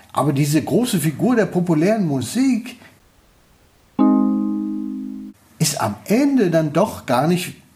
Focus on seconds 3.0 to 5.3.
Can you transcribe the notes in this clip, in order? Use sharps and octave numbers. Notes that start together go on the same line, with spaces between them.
G#3 C4 D#4